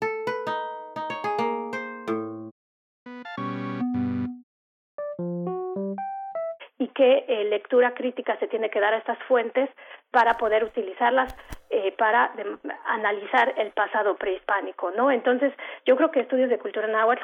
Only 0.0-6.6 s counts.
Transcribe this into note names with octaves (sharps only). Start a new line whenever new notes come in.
A4
B4
D#4
D#4
C#5
G#4
A#3
C5
A2
B3
F5 A5
B2 G3 C#4 C#6
B3
G2 B2
D5
F3
F#4
G3
G5
E5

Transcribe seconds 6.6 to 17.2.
y qué eh, lectura crítica se tiene que dar a estas fuentes para poder utilizarlas eh, para analizar el pasado prehispánico, ¿no? Entonces, yo creo que estudios de cultura náhuatl